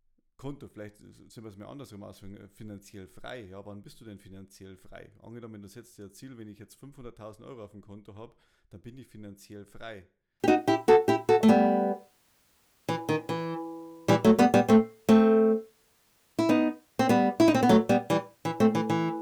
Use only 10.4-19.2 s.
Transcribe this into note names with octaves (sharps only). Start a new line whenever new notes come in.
G4
D#4 F#4
E4 G4
F#4 A4
E4 G4
F#4 A4
A3
G3 B3
E3
D#3
E3
E3 G3
F#3 A3
G3 B3
G3 B3
A3 C4
A3 C4
E4
B3 D#4
C4
G3 B3
E4
D#4
C4
B3
F#3 A3
G3 B3
E3 G3
E3
A3 C4
E3
E3